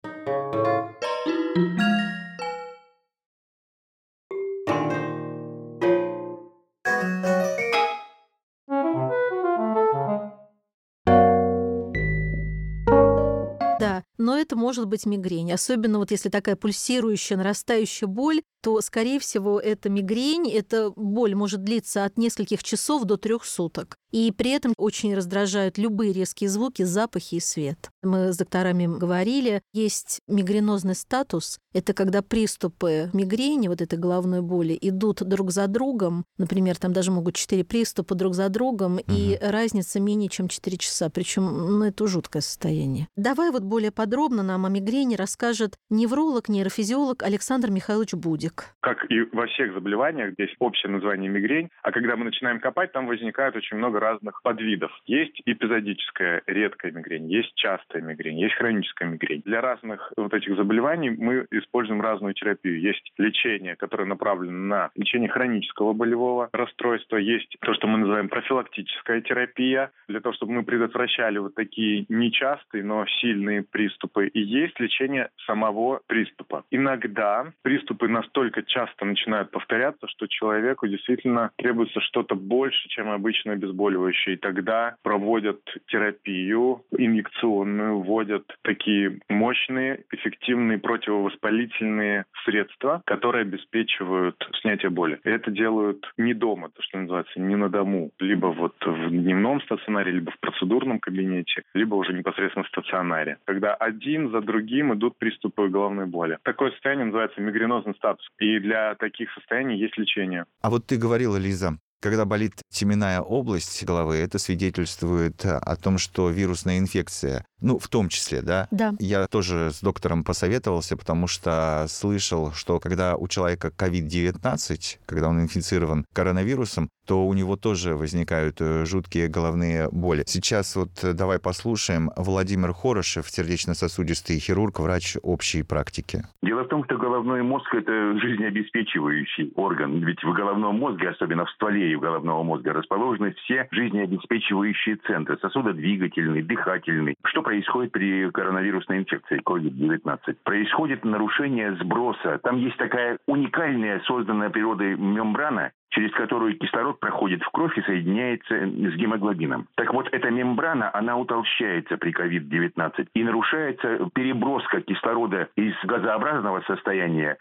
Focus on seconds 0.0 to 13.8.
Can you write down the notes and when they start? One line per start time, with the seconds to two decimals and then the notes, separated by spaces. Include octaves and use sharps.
0.04 D#4
0.26 C#3
0.53 A2
0.65 F4
1.02 B4 D5 D#5 A#5 C6
1.26 D#4 E4 F#4 B4
1.56 F3 F4
1.77 F3 G#3 F5 F6 G#6 F7
1.99 A#6
2.39 B4 G#5
4.31 G4
4.67 A#2 D3 D#3 E5 G#5 C6
4.90 D#4 C5
5.81 F3 D#4 F4 G#4 C#5
6.85 G#3 B3 F#4 G#6
7.00 F#3
7.24 F#3 G3 F#4 C#5
7.40 D5 D#5
7.58 A#3 C#7 D7
7.73 G#4 E5 D#6
8.70 C#4
8.83 E4
8.95 C3
9.10 B4
9.31 F#4
9.43 F4
9.57 A3
9.75 A4
9.93 C#3
10.07 G#3
11.07 F#2 B3 F#4 A#4 C#5 D5 F5
11.95 G#1 B6
12.87 G#2 C#4 A#4
13.17 D5
13.61 C#4 F5